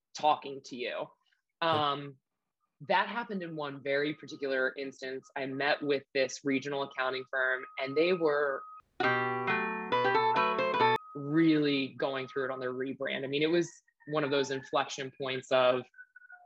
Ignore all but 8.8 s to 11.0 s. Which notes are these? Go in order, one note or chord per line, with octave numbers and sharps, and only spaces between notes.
F#4
B2 G4
F#3 A3
B2 B4
G4
A4
F#3 A3 B4
C5
B4
B2 A4